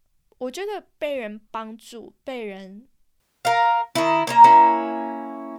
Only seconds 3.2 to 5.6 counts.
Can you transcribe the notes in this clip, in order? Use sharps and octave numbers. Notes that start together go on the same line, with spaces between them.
A#4 F5
D#3 E4
A#3 C#4 A#5
A#3 C#4 E4